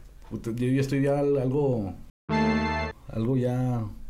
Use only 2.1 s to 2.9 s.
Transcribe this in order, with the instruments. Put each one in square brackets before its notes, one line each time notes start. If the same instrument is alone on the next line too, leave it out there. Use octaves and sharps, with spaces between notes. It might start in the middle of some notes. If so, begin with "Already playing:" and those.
[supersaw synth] D#2 A3 A5 C7